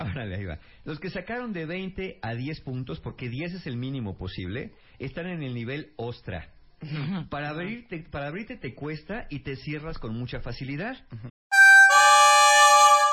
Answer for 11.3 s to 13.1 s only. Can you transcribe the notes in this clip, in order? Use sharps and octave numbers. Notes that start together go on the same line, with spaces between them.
G5
D5 G#5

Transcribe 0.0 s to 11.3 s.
Órale, ahí va. Los que sacaron de 20 a 10 puntos, porque 10 es el mínimo posible, están en el nivel ostra. Para abrirte, para abrirte te cuesta y te cierras con mucha facilidad.